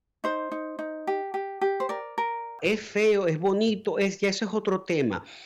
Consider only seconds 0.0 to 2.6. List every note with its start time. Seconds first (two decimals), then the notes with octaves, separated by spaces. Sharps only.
0.24 D#4 C5
0.52 D#4
0.79 D#4
1.07 G4
1.34 G4
1.61 G4
1.80 C5
1.89 A#4 D5
2.18 A#4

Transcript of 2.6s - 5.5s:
Es feo, es bonito, es, ya ese es otro tema.